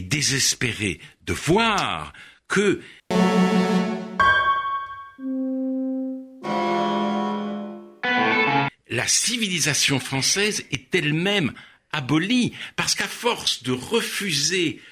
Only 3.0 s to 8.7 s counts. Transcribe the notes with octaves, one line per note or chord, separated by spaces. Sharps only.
F#3 A3
C#6 G6
C4
G2 E3 F3 G3 G#3 F4 F#4
B3
A2
A4
C#3